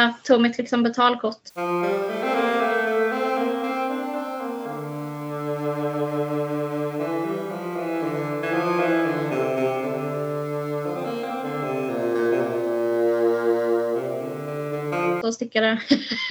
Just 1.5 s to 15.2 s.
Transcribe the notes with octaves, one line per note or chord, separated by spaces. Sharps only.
F3
G3
A3
C4
A#3
A3
A3
C4
A#3
C4
D4
C4
A#3
D3
E3
G3
F3
E3
D3
E3
F3
E3
D3
C3
C3
D3
F3
C4
A#3
C4
D3
C3
A#2
A#2
C3
A#2
C3
D3
D3
D3
F3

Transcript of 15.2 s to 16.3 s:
och stickade